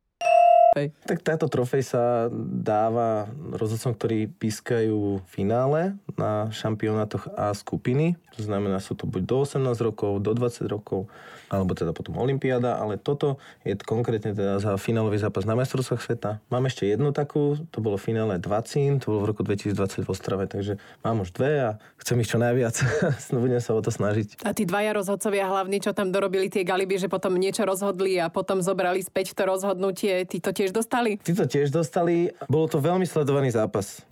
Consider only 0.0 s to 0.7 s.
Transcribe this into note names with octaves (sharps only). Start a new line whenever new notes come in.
F5
E5